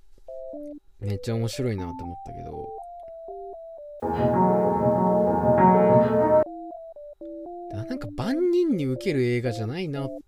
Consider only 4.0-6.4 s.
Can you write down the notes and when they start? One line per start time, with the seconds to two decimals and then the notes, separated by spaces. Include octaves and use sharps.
4.02 E2
4.17 B2
4.33 F#3
4.49 A3
4.64 E2
4.80 B2
4.96 F#3
5.11 A3
5.27 E2
5.42 B2
5.58 F#3
5.74 A3
5.89 B2
6.04 A3
6.20 D#4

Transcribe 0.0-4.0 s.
めっちゃ面白いなと思ったけど。